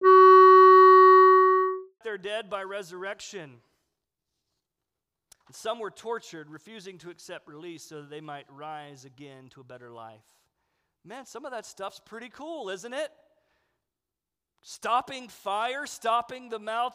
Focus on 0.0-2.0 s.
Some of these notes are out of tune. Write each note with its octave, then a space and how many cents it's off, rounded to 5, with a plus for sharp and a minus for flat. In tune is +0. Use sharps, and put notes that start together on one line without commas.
F#4 +25